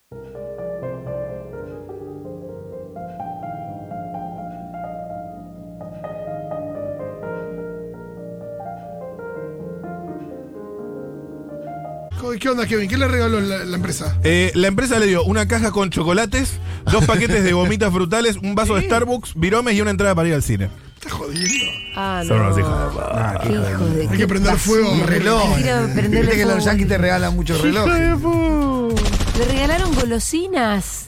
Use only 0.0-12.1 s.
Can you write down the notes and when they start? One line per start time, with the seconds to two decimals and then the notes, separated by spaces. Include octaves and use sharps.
0.11 C2 A#4
0.34 G#3 D5
0.58 F3 D5
0.82 C3 C5
1.05 C2 D5
1.30 G#3 C5
1.53 G1 A#4
1.71 G#4
1.77 G1
1.89 G4
2.00 D3
2.07 G#4
2.24 F2 C5
2.42 C5
2.49 G1 A#4
2.72 G1 C5
2.96 A#1 F5
3.19 A#1 G5
3.43 D#3 F5
3.67 G#2
3.91 A#1 F5
4.14 A#1 G5
4.38 A#1 F5
4.62 A#1
4.74 F5
4.84 G3 D#5
4.93 F5
5.09 G#2 F5
5.33 A#1
5.57 A#1
5.80 G#1 D#5
6.04 G#3 D#5
6.27 D#3 F5
6.51 G2 D#5
6.75 G#1 D5
6.99 G#3 C5
7.22 A#1 A#4
7.47 A#1
7.58 A#4
7.70 G#3
7.93 A#2 A#4
8.17 A#1 D5
8.41 A#1 D5
8.60 G5
8.65 F2 F5
8.83 D5
8.88 F2
9.01 C5
9.12 G3
9.19 A#4
9.36 D#3 C5
9.60 F2
9.83 F2 F4
10.08 D2 D#4
10.31 D2 C4
10.54 G3 G#3
10.78 D3 A#3
10.96 C4
11.02 D2
11.14 D#4
11.26 D2
11.31 D#4
11.49 D#2 D5
11.67 F5
11.73 D#2
11.85 D#5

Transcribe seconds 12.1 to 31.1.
¿Qué onda, Kevin? ¿Qué le regaló la, la empresa? Eh, la empresa le dio una caja con chocolates, dos paquetes de gomitas frutales, un vaso de Starbucks, viromes y una entrada para ir al cine. Está jodiendo. Ah, Son no. unos hijos de Ah, Qué hijo de- Hay que prender fuego. Un reloj. Quiero prenderle Viste que fuego. los yankees te regalan muchos relojes. Le regalaron golosinas.